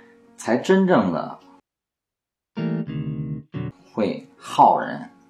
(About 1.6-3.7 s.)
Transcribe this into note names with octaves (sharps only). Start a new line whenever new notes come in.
E3 G3 A3 A#3 A#4
D2 C3 D#3
F2 B2 D3 F#3